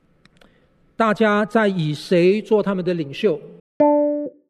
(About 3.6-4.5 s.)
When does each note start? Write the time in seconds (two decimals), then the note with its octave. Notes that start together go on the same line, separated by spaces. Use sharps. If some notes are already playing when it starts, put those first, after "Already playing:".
3.80 D4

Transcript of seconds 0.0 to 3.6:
大家在以谁做他们的领袖？